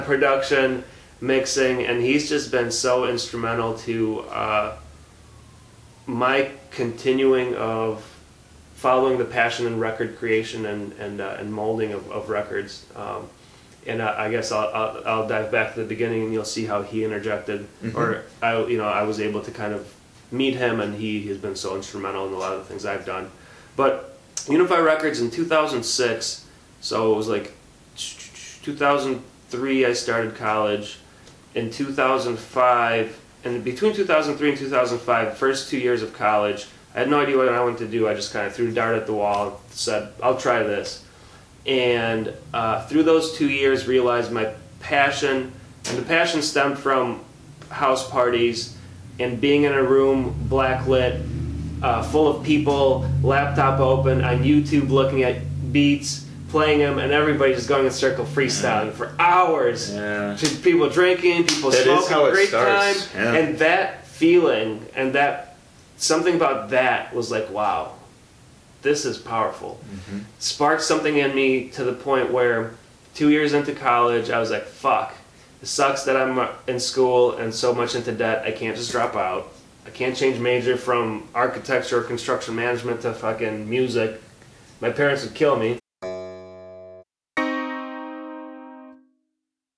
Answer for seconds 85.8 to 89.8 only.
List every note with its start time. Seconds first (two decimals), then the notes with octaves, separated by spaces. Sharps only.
86.03 F#2
87.37 C4 D#4 D#5 C#6 A#6 C#7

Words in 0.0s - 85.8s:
production, mixing, and he's just been so instrumental to uh, my continuing of following the passion in record creation and and, uh, and molding of, of records. Um, and I, I guess I'll, I'll, I'll dive back to the beginning, and you'll see how he interjected, or I, you know, I was able to kind of meet him, and he has been so instrumental in a lot of the things I've done. But Uni-Fi Records in 2006, so it was like 2003 I started college. In 2005, and between 2003 and 2005, first two years of college, I had no idea what I wanted to do. I just kind of threw a dart at the wall, and said, "I'll try this." And uh, through those two years, realized my passion, and the passion stemmed from house parties and being in a room black lit, uh, full of people, laptop open on YouTube, looking at beats, playing them, and everybody just going in circle freestyling for hours. Yeah. People drinking, people That is smoking, how it great starts, time, yeah. and that feeling and that something about that was like, wow, this is powerful. Mm-hmm. Sparked something in me to the point where two years into college, I was like, fuck, it sucks that I'm in school and so much into debt, I can't just drop out. I can't change major from architecture or construction management to fucking music. My parents would kill me